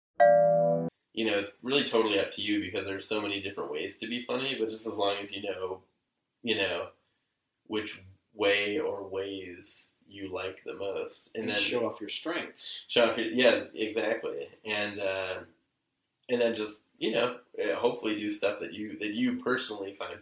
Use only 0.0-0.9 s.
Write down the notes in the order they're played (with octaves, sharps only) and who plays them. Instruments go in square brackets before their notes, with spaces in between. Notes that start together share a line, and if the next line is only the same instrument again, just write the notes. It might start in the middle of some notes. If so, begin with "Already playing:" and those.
[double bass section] E3 G3 B3 [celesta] D5 F5